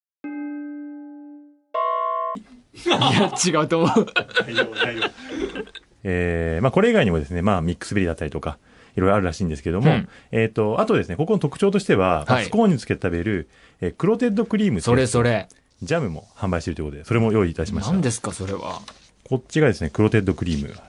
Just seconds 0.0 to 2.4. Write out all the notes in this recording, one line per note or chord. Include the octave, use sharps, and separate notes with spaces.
D4
B4 D#5 E5 C6 C#6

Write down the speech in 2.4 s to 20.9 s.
いや、違うと思う。大丈夫大丈夫えー、まあこれ以外にもですね、まあミックスベリーだったりとか、いろいろあるらしいんですけども、うんえっ、と、あとですね、ここの特徴としては、まあはいスコーンにつけて食べる、えークロテッドクリームそれそれ。ジャムも販売しているということで、それも用意いたしました。何ですか、それは？こっちがですね、クロテッドクリーム。